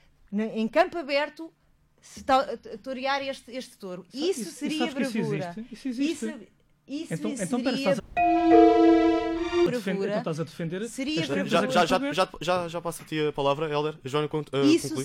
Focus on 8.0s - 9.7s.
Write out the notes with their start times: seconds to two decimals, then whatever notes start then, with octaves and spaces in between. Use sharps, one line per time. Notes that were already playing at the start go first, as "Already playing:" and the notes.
8.17 E4 F5 D#7
8.51 A4 A#4 F5
9.31 F4 A#5 D6